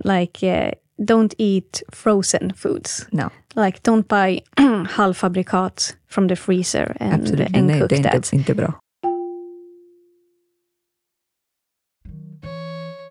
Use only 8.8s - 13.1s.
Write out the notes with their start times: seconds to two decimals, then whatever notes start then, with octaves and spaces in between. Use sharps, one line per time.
9.04 F4 G5
12.05 D#3 F#3
12.43 E3 C#5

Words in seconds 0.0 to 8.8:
like, uh, don't eat frozen foods. no Like, don't buy halvfabrikat from the freezer and, absolutely and nej cook det är that. inte, inte bra